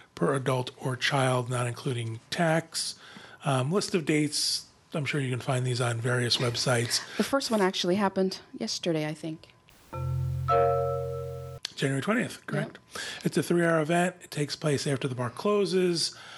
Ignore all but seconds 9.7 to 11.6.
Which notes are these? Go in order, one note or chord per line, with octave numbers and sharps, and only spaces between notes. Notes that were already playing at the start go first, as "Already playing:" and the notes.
F2 C3
A#4 C#5 F5 E6